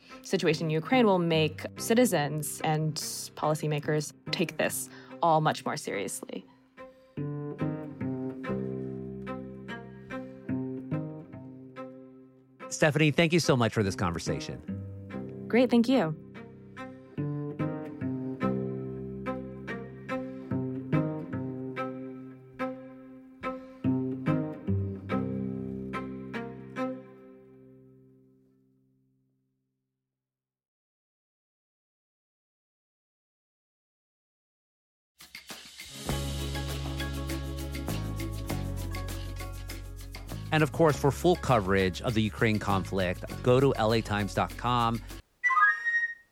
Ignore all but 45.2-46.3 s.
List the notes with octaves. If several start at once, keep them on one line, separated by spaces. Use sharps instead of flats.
B6
C6
D#6
G#6
A#6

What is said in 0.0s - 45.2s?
situation in Ukraine will make citizens and policymakers take this all much more seriously. Stephanie, thank you so much for this conversation. Great, thank you. And of course, for full coverage of the Ukraine conflict, go to latimes.com.